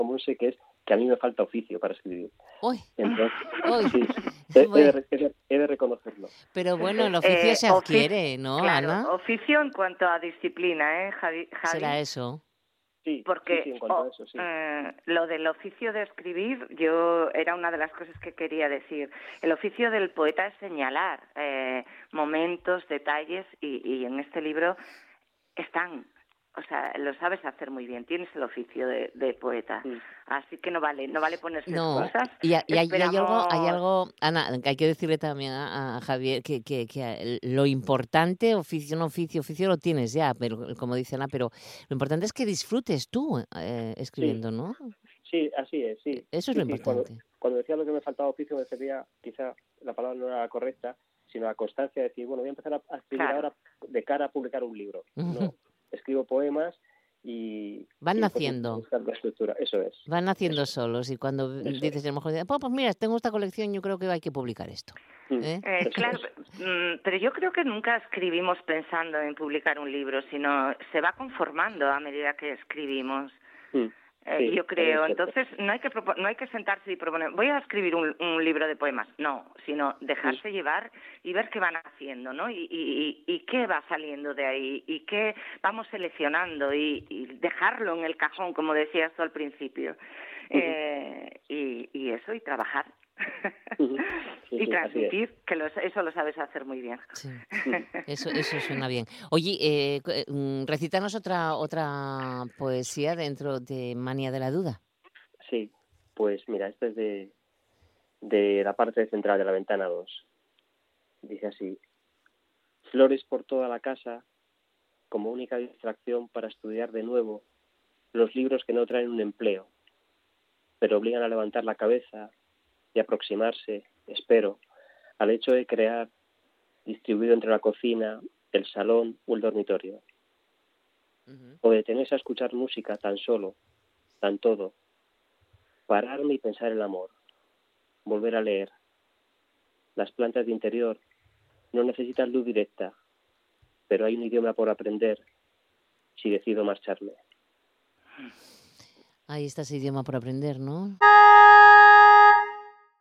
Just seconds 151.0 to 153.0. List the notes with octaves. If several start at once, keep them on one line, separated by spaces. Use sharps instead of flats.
G#4 A#5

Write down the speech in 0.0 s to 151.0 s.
Monse, que es que a mí me falta oficio para escribir. Uy. Entonces, he, de, reconocerlo. Pero bueno, el oficio eh, se adquiere, ¿no, Ana? Oficio en cuanto a disciplina, ¿eh, Javi? Será eso. Sí, porque sí, eso, sí. Eh, lo del oficio de escribir, yo era una de las cosas que quería decir. El oficio del poeta es señalar eh, momentos, detalles, y, y en este libro están o sea, lo sabes hacer muy bien, tienes el oficio de, poeta, así que no vale, no vale ponerse no. cosas. Y, hay, algo, hay algo, Ana, hay que decirle también a, Javier que, que, lo importante, oficio, no oficio, oficio lo tienes ya, pero como dice Ana, pero lo importante es que disfrutes tú eh, escribiendo, ¿no? Sí, así es, sí. Eso es lo importante. Cuando, decía lo que me faltaba oficio, me sería, quizá la palabra no era correcta, sino la constancia de decir, bueno, voy a empezar a, escribir ahora de cara a publicar un libro. No, escribo poemas y van naciendo la estructura eso es van naciendo solos y cuando dices a lo mejor pues, pues mira tengo esta colección yo creo que hay que publicar esto mm. ¿eh? Eh, claro mm, pero yo creo que nunca escribimos pensando en publicar un libro sino se va conformando a medida que escribimos mm. Eh, yo creo. Entonces, no hay que no hay que sentarse y proponer, voy a escribir un, libro de poemas. No, sino dejarse llevar y ver qué van haciendo, ¿no? Y, y, y, qué va saliendo de ahí y qué vamos seleccionando y, dejarlo en el cajón, como decías tú al principio. eh, y, y eso, y trabajar y transmitir, que eso lo sabes hacer muy bien. Sí, eso, eso suena bien. Oye, eh, mm, recítanos otra, otra poesía dentro de Manía de la Duda. Sí, pues mira, esta es de, de la parte central de la ventana 2. Dice así, flores por toda la casa como única distracción para estudiar de nuevo los libros que no traen un empleo, pero obligan a levantar la cabeza y aproximarse, espero, al hecho de crear distribuido entre la cocina, el salón o el dormitorio. O detenerse a escuchar música tan solo, tan todo. Pararme y pensar el amor. Volver a leer. Las plantas de interior no necesitan luz directa, pero hay un idioma por aprender si decido marcharme. Ahí está ese idioma por aprender, ¿no?